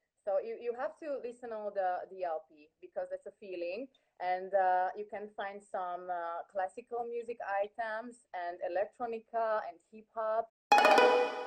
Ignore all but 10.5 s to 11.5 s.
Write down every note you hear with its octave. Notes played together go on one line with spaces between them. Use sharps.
G#5
F#5
D#5
G5
B4